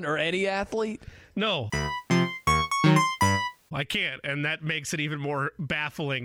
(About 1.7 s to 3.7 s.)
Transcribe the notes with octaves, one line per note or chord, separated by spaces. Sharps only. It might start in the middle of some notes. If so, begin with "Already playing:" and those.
D2 B5
C3 F3 C6
D#2 C#6
C#6
D#3 F#3
C6
G2 B5